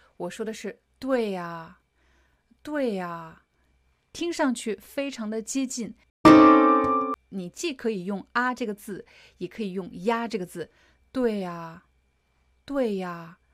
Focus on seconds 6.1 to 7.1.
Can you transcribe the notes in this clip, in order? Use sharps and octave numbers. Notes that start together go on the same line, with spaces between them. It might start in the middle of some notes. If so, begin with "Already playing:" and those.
C4 C#4 D#4 A4 D6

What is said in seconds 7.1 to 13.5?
你既可以用“啊”这个字，也可以用“呀”这个字。对呀，对呀，